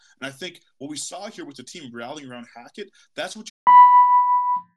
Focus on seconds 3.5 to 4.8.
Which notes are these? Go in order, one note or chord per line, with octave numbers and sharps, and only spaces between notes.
B5